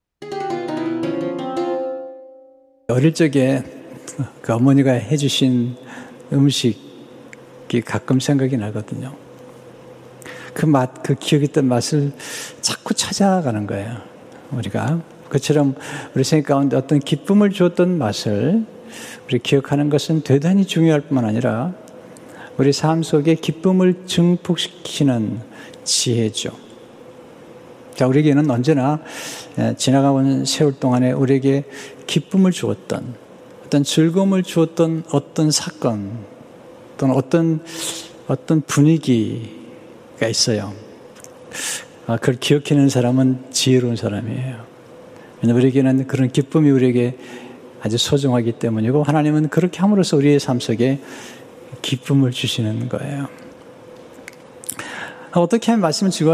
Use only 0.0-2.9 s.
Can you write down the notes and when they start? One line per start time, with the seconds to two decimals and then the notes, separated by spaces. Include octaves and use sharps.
0.22 G#4
0.32 G4
0.40 F#4
0.50 B2 F4
0.68 B2 D#4
0.77 E4
0.86 B3
1.03 F3 C#4
1.21 F3
1.39 C4
1.56 F3 F4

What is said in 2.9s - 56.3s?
어릴 적에 그 어머니가 해주신 음식이 가끔 생각이 나거든요. 그 맛, 그 기억했던 맛을 자꾸 찾아가는 거예요. 우리가. 그처럼 우리 생각 가운데 어떤 기쁨을 주었던 맛을 우리 기억하는 것은 대단히 중요할 뿐만 아니라 우리 삶 속에 기쁨을 증폭시키는 지혜죠. 자, 우리에게는 언제나 지나가온 세월 동안에 우리에게 기쁨을 주었던 어떤 즐거움을 주었던 어떤 사건 또는 어떤 어떤 분위기 가 있어요. 아, 그걸 기억해내는 사람은 지혜로운 사람이에요. 왜냐하면 우리에게는 그런 기쁨이 우리에게 아주 소중하기 때문이고 하나님은 그렇게 함으로써 우리의 삶 속에 기쁨을 주시는 거예요. 어떻게 하면 말씀을 즐거워